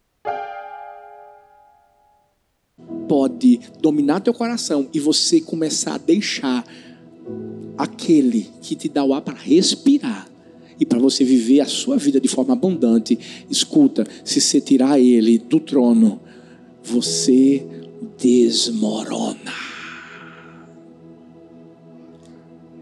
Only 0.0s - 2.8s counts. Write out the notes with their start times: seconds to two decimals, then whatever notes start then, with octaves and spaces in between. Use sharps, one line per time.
0.25 G#4 D5 F5 G5